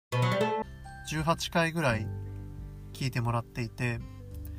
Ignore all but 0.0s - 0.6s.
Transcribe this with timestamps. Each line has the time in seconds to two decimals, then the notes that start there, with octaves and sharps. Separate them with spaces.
0.12 B2
0.22 F#3
0.32 G3
0.41 A3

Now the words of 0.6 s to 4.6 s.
18回ぐらい 聞いてもらっていて